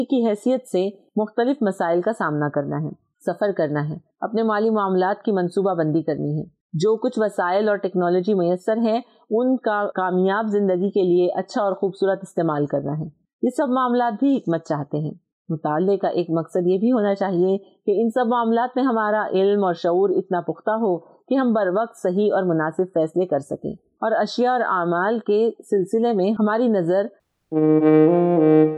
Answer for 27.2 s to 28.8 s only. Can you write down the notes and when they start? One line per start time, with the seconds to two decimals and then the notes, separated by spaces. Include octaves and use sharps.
27.52 D#3
27.81 D#3
28.09 F3
28.37 D#3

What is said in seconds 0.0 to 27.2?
کی حیثیت سے مختلف مسائل کا سامنا کرنا ہے۔ سفر کرنا ہے۔ اپنے مالی معاملات کی منصوبہ بندی کرنی ہے۔ جو کچھ وسائل اور ٹیکنالوجی میسر ہیں، ان کا کامیاب زندگی کے لیے اچھا اور خوبصورت استعمال کرنا ہے۔ یہ سب معاملات بھی حکمت چاہتے ہیں۔ مطالعے کا ایک مقصد یہ بھی ہونا چاہیے کہ ان سب معاملات میں ہمارا علم اور شعور اتنا پختہ ہو کہ ہم بر وقت صحیح اور مناسب فیصلے کر سکیں۔ اور اشیاء اور اعمال کے سلسلے میں ہماری نظر